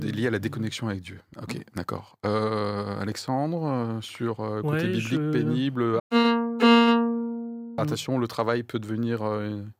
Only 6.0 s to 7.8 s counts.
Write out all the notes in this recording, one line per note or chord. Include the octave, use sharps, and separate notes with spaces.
A#3
A#3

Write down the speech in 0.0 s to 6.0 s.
lié à la déconnexion avec Dieu. Ok, d'accord. Euh, Alexandre, euh, sur côté Ouais, biblique je- pénible, Mm.